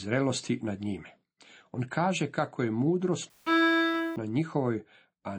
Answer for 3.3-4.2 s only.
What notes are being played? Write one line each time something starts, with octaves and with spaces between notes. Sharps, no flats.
E4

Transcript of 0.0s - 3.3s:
zrelosti nad njime. On kaže kako je mudrost